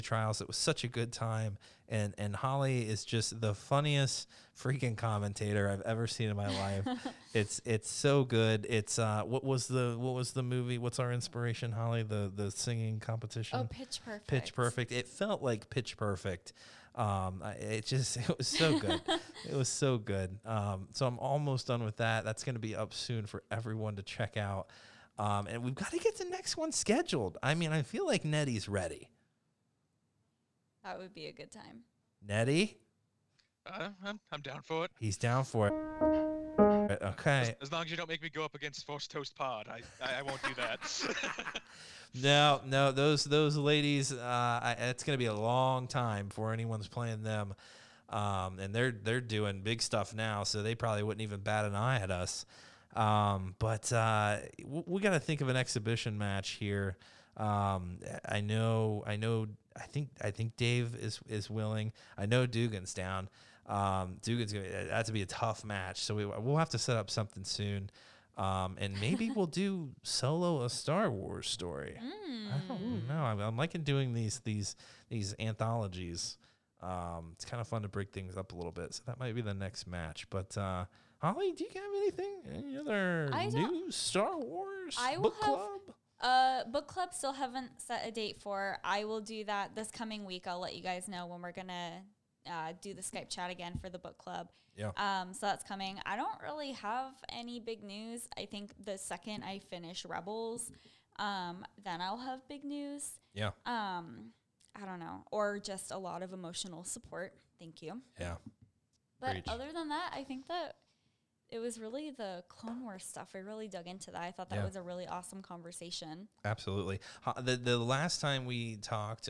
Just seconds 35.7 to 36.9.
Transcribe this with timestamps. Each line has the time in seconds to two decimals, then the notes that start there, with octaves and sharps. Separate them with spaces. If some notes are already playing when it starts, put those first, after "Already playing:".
Already playing: D#4
36.01 D#4
36.58 G#3 G#4